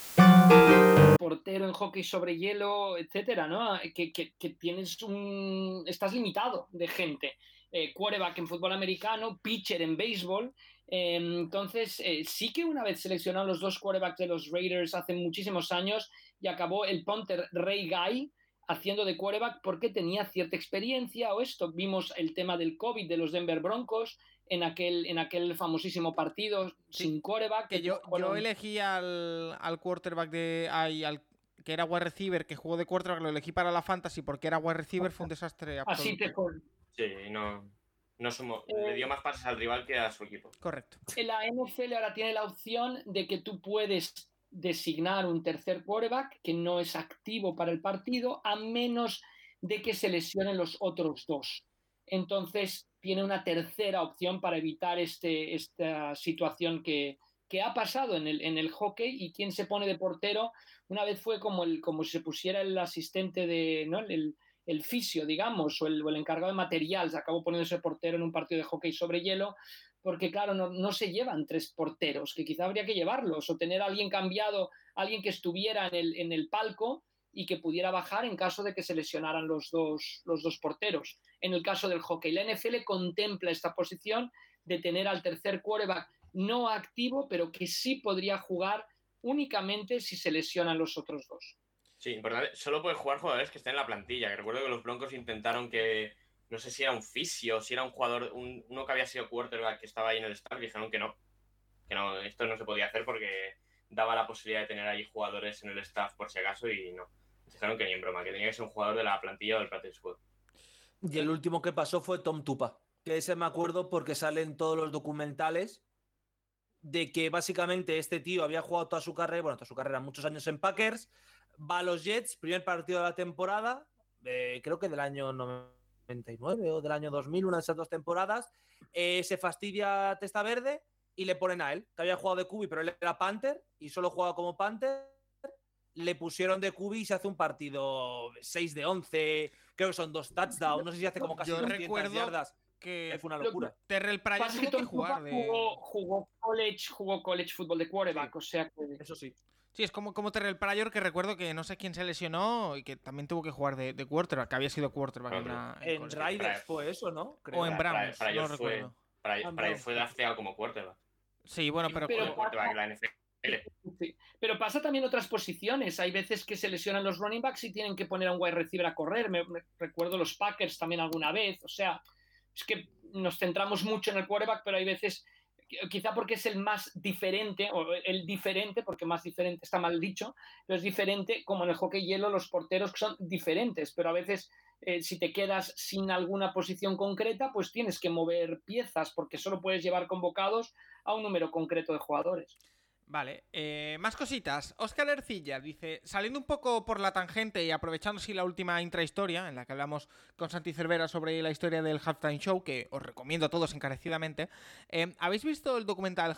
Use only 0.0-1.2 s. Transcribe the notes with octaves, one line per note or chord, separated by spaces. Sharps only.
F3 F#3 F#5 D6 A6
E4 G#4 A#4 A5 D6
D#4 G4 C5
G1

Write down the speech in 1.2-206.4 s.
portero en hockey sobre hielo, etcétera, ¿no? Que- que tienes un. estás limitado de gente. Eh, quarterback en fútbol americano, pitcher en béisbol. Eh, entonces, eh, sí que una vez seleccionaron los dos quarterbacks de los Raiders hace muchísimos años y acabó el punter Ray Guy haciendo de quarterback porque tenía cierta experiencia o esto. Vimos el tema del COVID de los Denver Broncos en aquel, en aquel famosísimo partido sin quarterback. Que yo, yo elegí al, al quarterback de. ay, al, que era wide receiver, que jugó de quarterback, lo elegí para la fantasy porque era wide receiver, fue un desastre absoluto. Así te fue. Sí, no, no sumo- Eh. le dio más pases al rival que a su equipo. Correcto. En la NFL ahora tiene la opción de que tú puedes designar un tercer quarterback que no es activo para el partido a menos de que se lesionen los otros dos. Entonces tiene una tercera opción para evitar este, esta situación que, que ha pasado en el, en el hockey y quien se pone de portero una vez fue como, el, como si se pusiera el asistente de, ¿no? el, el fisio, digamos, o el, o el encargado de material, se acabó poniéndose portero en un partido de hockey sobre hielo, porque claro, no, no se llevan tres porteros, que quizá habría que llevarlos, o tener a alguien cambiado, alguien que estuviera en el, en el palco y que pudiera bajar en caso de que se lesionaran los dos, los dos porteros. En el caso del hockey, la NFL contempla esta posición de tener al tercer quarterback no activo, pero que sí podría jugar únicamente si se lesionan los otros dos. Sí, importante. Solo puede jugar jugadores que estén en la plantilla. Recuerdo que los Broncos intentaron que, no sé si era un fisio, si era un jugador, un- uno que había sido quarterback que estaba ahí en el staff, dijeron que no. Que no, esto no se podía hacer porque daba la posibilidad de tener ahí jugadores en el staff por si acaso y no. Dijeron que ni en broma, que tenía que ser un jugador de la plantilla o del practice squad. Y el último que pasó fue Tom Tupa, que ese me acuerdo porque salen todos los documentales de que básicamente este tío había jugado toda su carrera, bueno, toda su carrera, muchos años en Packers, va a los Jets, primer partido de la temporada, eh, creo que del año 99 o del año 2000, una de esas dos temporadas, eh, se fastidia Testa Verde y le ponen a él, que había jugado de Cubi, pero él era Panther y solo jugaba como Panther. Le pusieron de Cubi y se hace un partido 6 de 11, creo que son dos touchdowns, no sé si hace como casi Yo 200 recuerdo yardas. que Fue una locura. Terrell Pryor Tupa de... jugó, jugó college, jugó college fútbol de quarterback, o sea que Eso sí. Sí, es como, como Terrell Pryor, que recuerdo que no sé quién se lesionó y que también tuvo que jugar de, de quarterback, que había sido quarterback en, la- en En. Raiders fue eso, ¿no? Creo. O en Para- Browns, para no ellos fue- recuerdo. Para, Ah, él fue drafteado como quarterback. Sí, bueno, pero, Pero- Como quarterback de la NFL. Sí. Pero pasa también otras posiciones. Hay veces que se lesionan los running backs y tienen que poner a un wide receiver a correr. Me, me- recuerdo los Packers también alguna vez. O sea, es que nos centramos mucho en el quarterback, pero hay veces, quizá porque es el más diferente, o el diferente, porque más diferente está mal dicho, pero es diferente, como en el hockey hielo, los porteros son diferentes, pero a veces eh, si te quedas sin alguna posición concreta, pues tienes que mover piezas, porque solo puedes llevar convocados a un número concreto de jugadores. Vale, eh, más cositas. Oscar Ercilla dice, saliendo un poco por la tangente y aprovechando así la última intrahistoria, en la que hablamos con Santi Cervera sobre la historia del Halftime Show, que os recomiendo a todos encarecidamente, eh, ¿habéis visto el documental